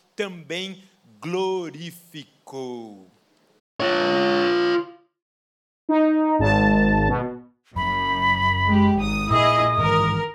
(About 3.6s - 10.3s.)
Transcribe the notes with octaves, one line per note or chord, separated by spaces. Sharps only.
F4 C#5
D#4
G#1 A5
B2
F#1 F#2 B5
G#3 G4
G#1 D#6
A#2 E4 G#4 D#5 D#6
G#2 D#3 E3 A#4